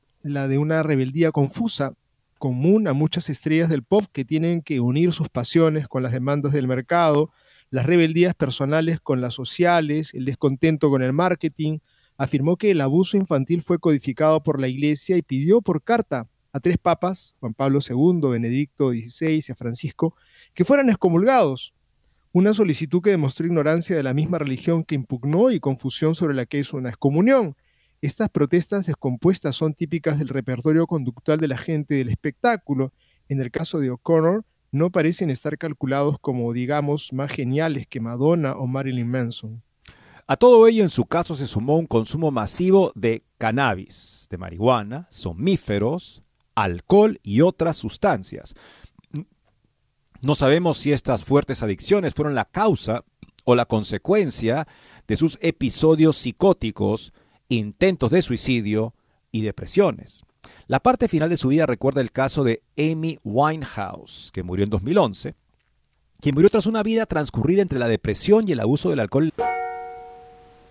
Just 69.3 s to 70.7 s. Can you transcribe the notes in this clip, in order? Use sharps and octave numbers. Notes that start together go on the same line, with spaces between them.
A#4 F#5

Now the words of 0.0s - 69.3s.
la de una rebeldía confusa, común a muchas estrellas del pop que tienen que unir sus pasiones con las demandas del mercado, las rebeldías personales con las sociales, el descontento con el marketing, afirmó que el abuso infantil fue codificado por la Iglesia y pidió por carta a tres papas, Juan Pablo II, Benedicto XVI y a Francisco, que fueran excomulgados. Una solicitud que demostró ignorancia de la misma religión que impugnó y confusión sobre la que es una excomunión. Estas protestas descompuestas son típicas del repertorio conductual de la gente del espectáculo. En el caso de O'Connor, no parecen estar calculados como, digamos, más geniales que Madonna o Marilyn Manson. A todo ello, en su caso, se sumó un consumo masivo de cannabis, de marihuana, somníferos, alcohol y otras sustancias. No sabemos si estas fuertes adicciones fueron la causa o la consecuencia de sus episodios psicóticos, intentos de suicidio y depresiones. La parte final de su vida recuerda el caso de Amy Winehouse, que murió en 2011, quien murió tras una vida transcurrida entre la depresión y el abuso del alcohol y